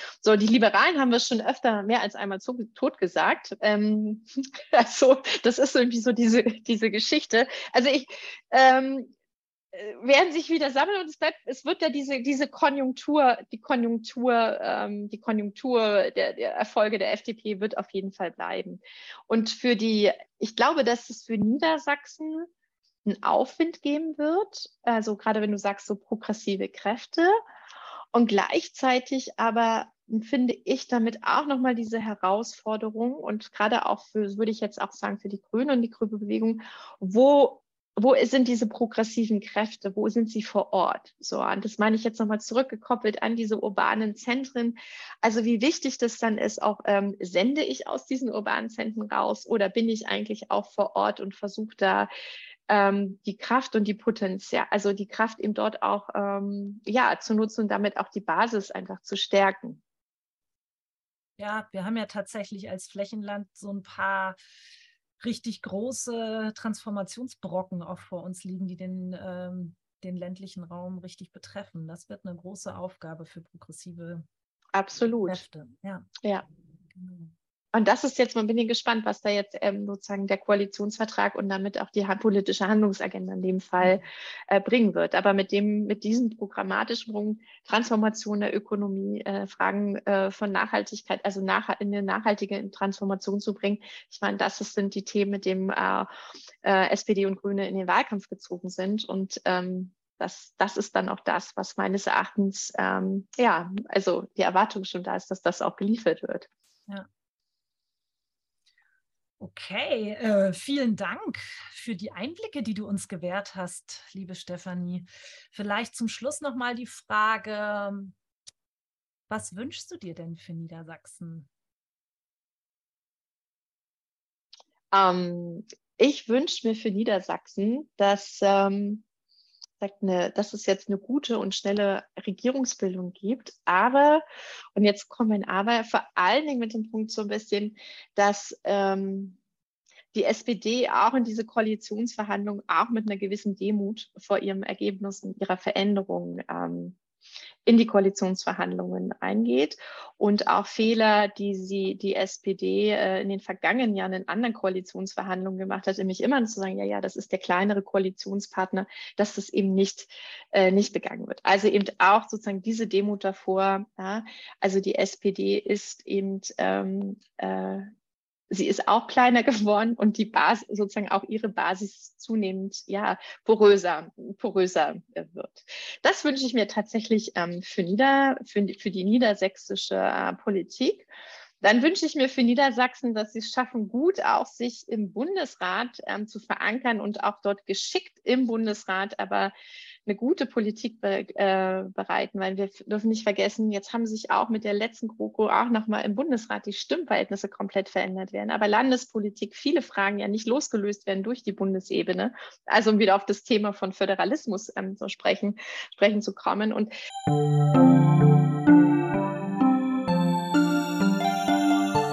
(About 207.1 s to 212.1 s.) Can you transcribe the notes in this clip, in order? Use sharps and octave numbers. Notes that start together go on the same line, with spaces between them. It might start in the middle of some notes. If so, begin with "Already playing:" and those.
Already playing: G5
D3
F3 C4
D3
F3 D4
G3
C4
F3 A5
D4 F6
G3 F6
F5
G5
D4 F5
F5
D3 A5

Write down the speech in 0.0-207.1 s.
So, die Liberalen haben wir schon öfter mehr als einmal tot gesagt ähm, also das ist irgendwie so diese, diese Geschichte. Also ich ähm, äh, werden sich wieder sammeln und es bleibt, es wird ja diese, diese Konjunktur, die Konjunktur, ähm, die Konjunktur der, der Erfolge der FDP wird auf jeden Fall bleiben. Und für die, ich glaube, dass es für Niedersachsen einen Aufwind geben wird. Also gerade wenn du sagst, so progressive Kräfte. Und gleichzeitig aber finde ich damit auch nochmal diese Herausforderung und gerade auch für, würde ich jetzt auch sagen, für die Grüne und die Grüne Bewegung, wo, wo sind diese progressiven Kräfte? Wo sind sie vor Ort? So, und das meine ich jetzt nochmal zurückgekoppelt an diese urbanen Zentren. Also wie wichtig das dann ist, auch ähm, sende ich aus diesen urbanen Zentren raus oder bin ich eigentlich auch vor Ort und versuche da ähm, die Kraft und die Potenzial, also die Kraft eben dort auch ähm, ja zu nutzen und damit auch die Basis einfach zu stärken. Ja, wir haben ja tatsächlich als Flächenland so ein paar richtig große Transformationsbrocken auch vor uns liegen, die den, ähm, den ländlichen Raum richtig betreffen. Das wird eine große Aufgabe für progressive Absolut. Kräfte. Ja. ja. Genau. Und das ist jetzt, man bin ich gespannt, was da jetzt ähm, sozusagen der Koalitionsvertrag und damit auch die politische Handlungsagenda in dem Fall äh, bringen wird. Aber mit dem, mit diesem programmatischen Transformation der Ökonomie, äh, Fragen äh, von Nachhaltigkeit, also nach, in eine nachhaltige Transformation zu bringen, ich meine, das sind die Themen, mit dem äh, äh, SPD und Grüne in den Wahlkampf gezogen sind. Und ähm, das, das ist dann auch das, was meines Erachtens, ähm, ja, also die Erwartung schon da ist, dass das auch geliefert wird. Ja. Okay, äh, vielen Dank für die Einblicke, die du uns gewährt hast, liebe Stefanie. Vielleicht zum Schluss noch mal die Frage: Was wünschst du dir denn für Niedersachsen? Ähm, ich wünsche mir für Niedersachsen, dass, ähm, eine, dass es jetzt eine gute und schnelle Regierungsbildung gibt. Aber, und jetzt kommt mein Aber, vor allen Dingen mit dem Punkt so ein bisschen, dass ähm, die SPD auch in diese Koalitionsverhandlungen auch mit einer gewissen Demut vor ihrem Ergebnis und ihrer Veränderung ähm, in die Koalitionsverhandlungen eingeht und auch Fehler, die sie die SPD äh, in den vergangenen Jahren in anderen Koalitionsverhandlungen gemacht hat, nämlich immer zu sagen, ja, ja, das ist der kleinere Koalitionspartner, dass das eben nicht äh, nicht begangen wird. Also eben auch sozusagen diese Demut davor. Ja, also die SPD ist eben ähm, äh, sie ist auch kleiner geworden und die Basis, sozusagen auch ihre Basis zunehmend, ja, poröser, poröser wird. Das wünsche ich mir tatsächlich ähm, für, Nieder, für, für die niedersächsische äh, Politik. Dann wünsche ich mir für Niedersachsen, dass sie es schaffen, gut auch sich im Bundesrat ähm, zu verankern und auch dort geschickt im Bundesrat, aber eine gute Politik be, äh, bereiten, weil wir dürfen nicht vergessen, jetzt haben sich auch mit der letzten GroKo auch nochmal im Bundesrat die Stimmverhältnisse komplett verändert werden. Aber Landespolitik, viele Fragen ja nicht losgelöst werden durch die Bundesebene. Also um wieder auf das Thema von Föderalismus ähm, zu sprechen, sprechen zu kommen. Und